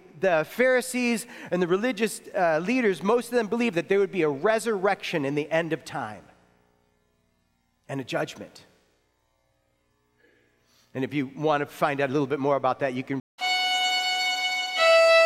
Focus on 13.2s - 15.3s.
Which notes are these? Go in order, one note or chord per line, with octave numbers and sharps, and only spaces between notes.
F#5
E5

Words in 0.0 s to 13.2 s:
the Pharisees and the religious uh, leaders, most of them believed that there would be a resurrection in the end of time and a judgment. And if you want to find out a little bit more about that, you can